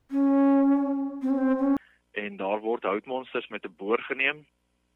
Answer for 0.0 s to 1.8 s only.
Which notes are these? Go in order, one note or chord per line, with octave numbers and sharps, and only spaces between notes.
C#4
C4
C#4
C4
C#4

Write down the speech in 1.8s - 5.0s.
en daar word houtmonsters met 'n boor geneem.